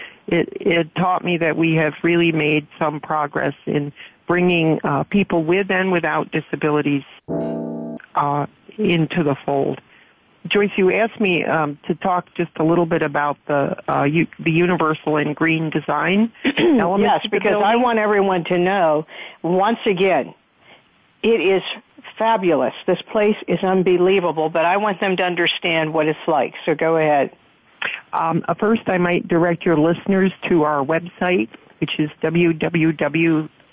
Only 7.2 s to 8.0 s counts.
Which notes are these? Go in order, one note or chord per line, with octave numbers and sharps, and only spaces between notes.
E3 A#3 D4 G4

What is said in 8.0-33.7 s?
uh, into the fold. Joyce, you asked me um, to talk just a little bit about the uh, u- the universal and green design elements. yes, because I want everyone to know once again, it is fabulous. This place is unbelievable, but I want them to understand what it's like. So go ahead. Um, uh, first, I might direct your listeners to our website, which is www